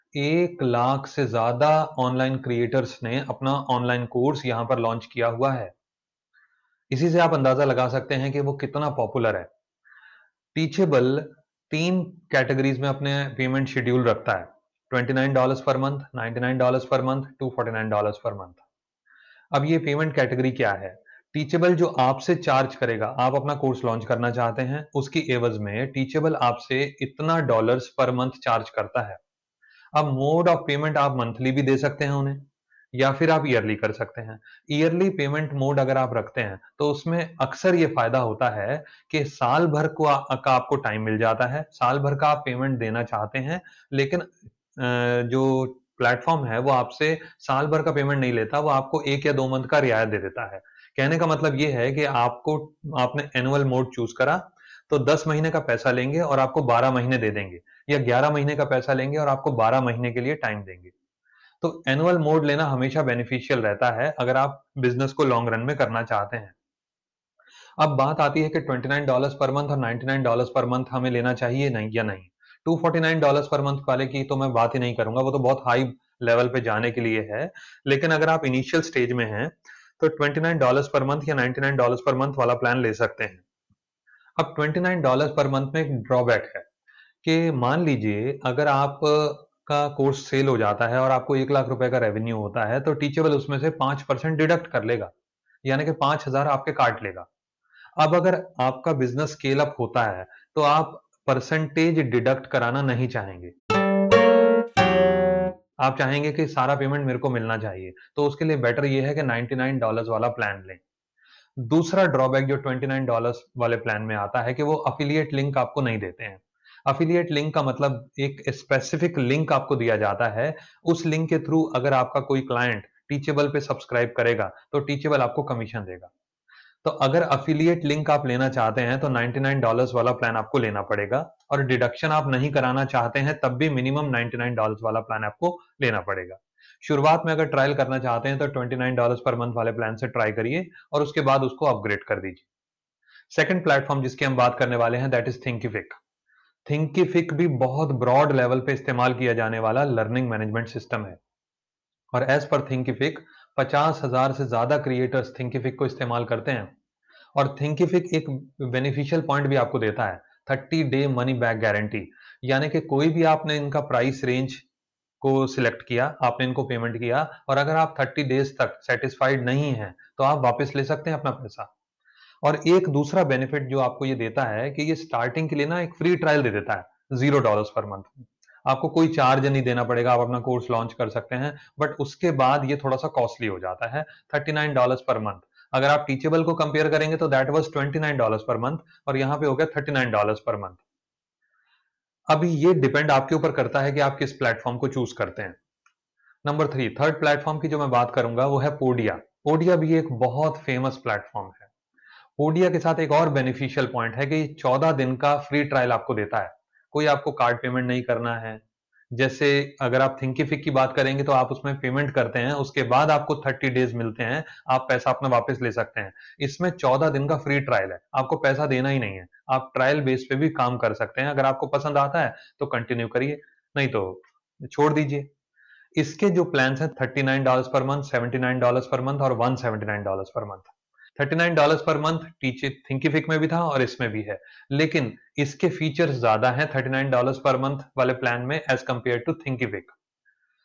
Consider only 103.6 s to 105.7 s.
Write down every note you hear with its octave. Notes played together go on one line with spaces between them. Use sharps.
G3 A4
A3 A#3 C#5
E2 F#3 G4